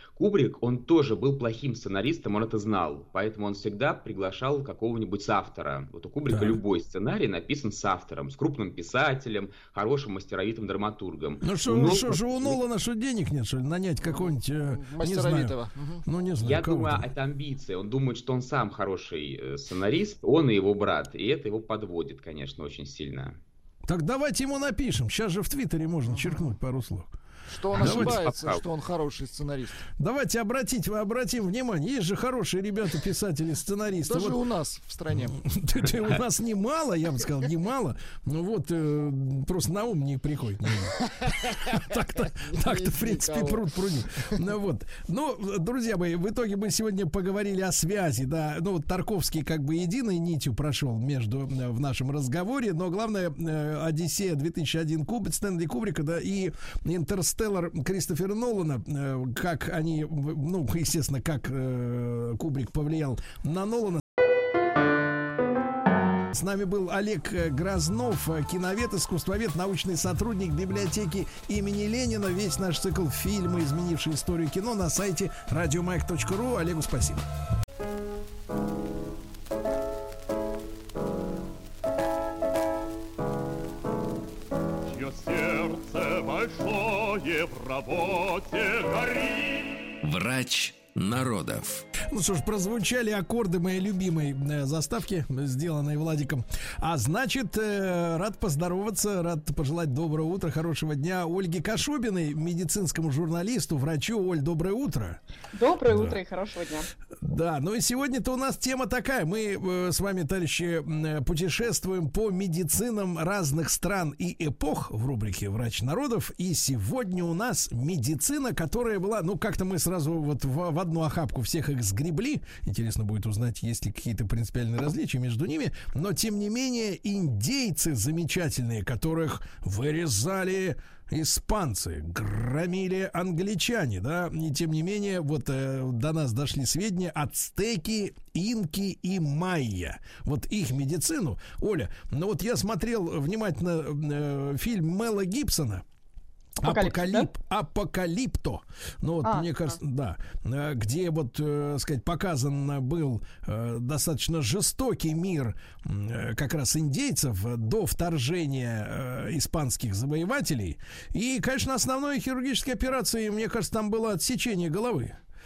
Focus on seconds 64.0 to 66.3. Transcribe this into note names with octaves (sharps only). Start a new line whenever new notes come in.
B4
F4
D3
B3
C4
F#2